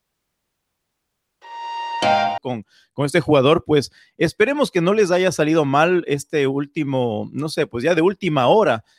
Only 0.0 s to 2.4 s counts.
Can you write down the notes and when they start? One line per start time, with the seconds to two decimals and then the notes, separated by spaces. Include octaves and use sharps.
1.47 A#5
2.02 G#2 F5 G5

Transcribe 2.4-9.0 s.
con, con este jugador, pues esperemos que no les haya salido mal este último, no sé, pues ya de última hora